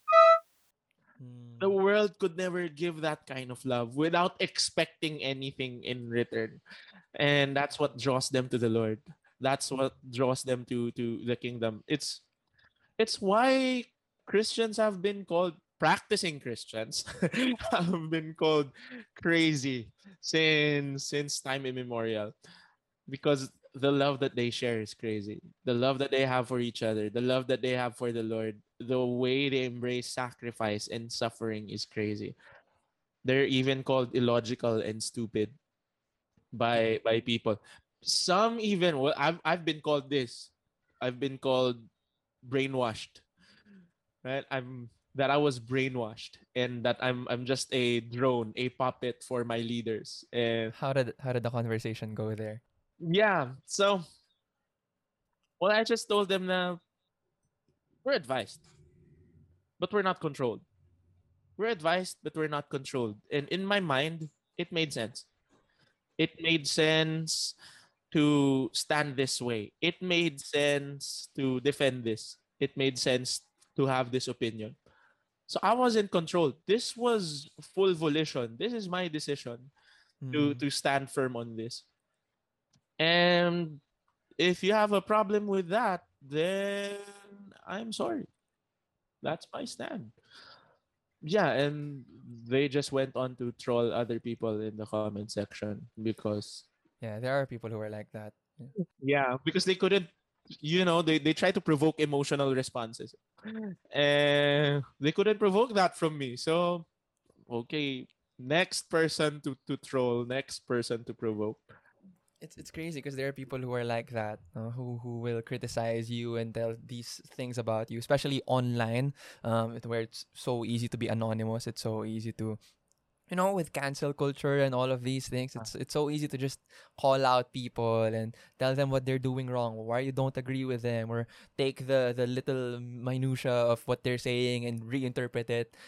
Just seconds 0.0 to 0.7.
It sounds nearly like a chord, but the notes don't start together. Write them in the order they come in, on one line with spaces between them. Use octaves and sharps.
D#6 E5 E6